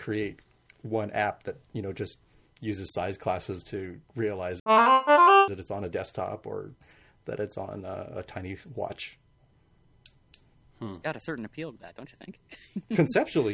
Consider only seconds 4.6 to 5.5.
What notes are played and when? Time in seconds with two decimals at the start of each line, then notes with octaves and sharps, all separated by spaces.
4.68 A3
4.77 A#3
4.87 C4
5.08 D4
5.17 F4
5.28 G4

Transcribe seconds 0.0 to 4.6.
create one app that you know just uses size classes to realize